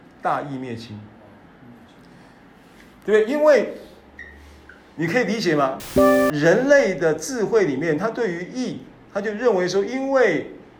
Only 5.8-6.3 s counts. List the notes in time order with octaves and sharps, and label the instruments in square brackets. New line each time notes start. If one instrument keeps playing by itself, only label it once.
[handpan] C4 G4 D5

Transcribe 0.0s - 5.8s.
大义灭亲，对不对？因为你可以理解吗？